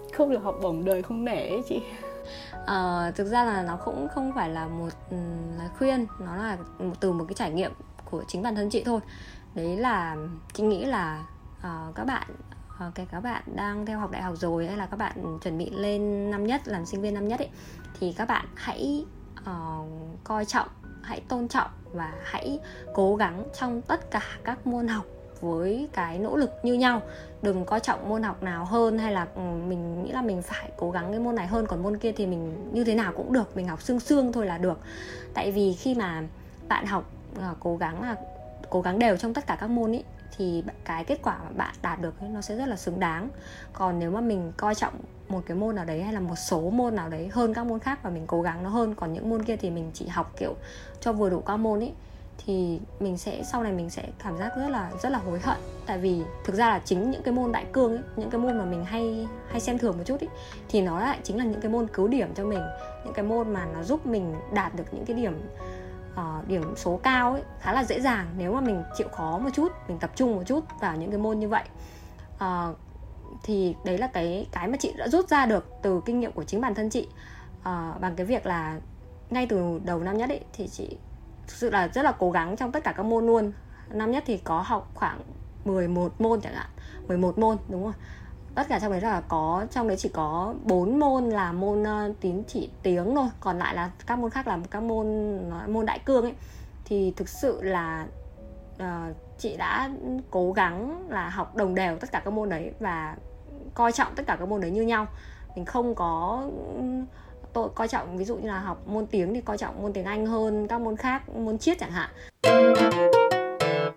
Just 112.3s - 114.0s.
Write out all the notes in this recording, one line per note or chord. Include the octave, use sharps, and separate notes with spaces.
A#3 E4 C5
A3 A#3 E4
F3
A#4
F#4
D3 E3